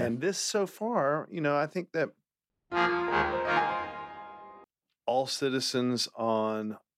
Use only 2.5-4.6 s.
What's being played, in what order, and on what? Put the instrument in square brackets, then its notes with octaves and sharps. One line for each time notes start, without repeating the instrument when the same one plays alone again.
[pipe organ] F3 A#3 G#4 [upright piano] F4
[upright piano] F4
[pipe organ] D#2 D#3 G#3 [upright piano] A#4
[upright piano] A#4
C5
[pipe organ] D#3 A#3 F4 A#4 [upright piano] D#5
[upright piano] G#5
C6